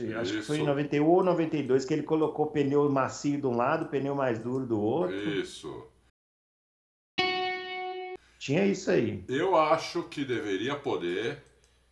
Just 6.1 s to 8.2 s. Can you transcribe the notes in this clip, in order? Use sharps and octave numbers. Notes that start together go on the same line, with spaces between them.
F#4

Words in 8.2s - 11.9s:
Tinha isso aí. Eu acho que deveria poder.